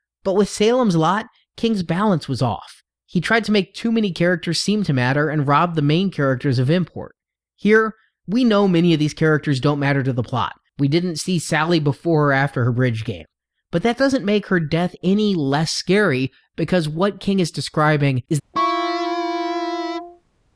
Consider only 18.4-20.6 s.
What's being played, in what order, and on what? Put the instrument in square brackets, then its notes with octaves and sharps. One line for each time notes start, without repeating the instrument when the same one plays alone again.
[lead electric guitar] E4 [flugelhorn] F4 [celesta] C#6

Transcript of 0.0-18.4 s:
But with Salem's Lot, King's balance was off. He tried to make too many characters seem to matter and robbed the main characters of import. Here, we know many of these characters don't matter to the plot. We didn't see Sally before or after her bridge game. But that doesn't make her death any less scary because what King is describing is